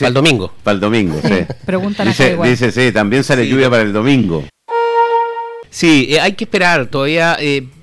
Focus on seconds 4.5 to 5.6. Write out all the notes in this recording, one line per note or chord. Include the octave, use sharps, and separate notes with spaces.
A#4